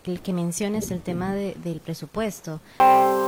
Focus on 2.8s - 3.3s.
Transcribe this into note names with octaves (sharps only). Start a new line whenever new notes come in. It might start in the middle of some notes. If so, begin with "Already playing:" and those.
Already playing: C3 G3 A4 C5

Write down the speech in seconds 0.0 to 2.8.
que, que menciones el tema de, del presupuesto.